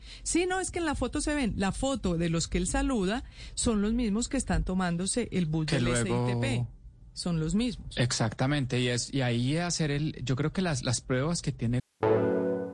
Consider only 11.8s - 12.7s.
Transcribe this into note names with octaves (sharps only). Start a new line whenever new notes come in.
F#2 A2 B4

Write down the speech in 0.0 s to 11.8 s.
Sí, no, es que en la foto se ven. La foto de los que él saluda son los mismos que están tomándose el bus Que del luego- SITP. Son los mismos. Exactamente, y es y ahí hacer el, yo creo que las, las pruebas que tiene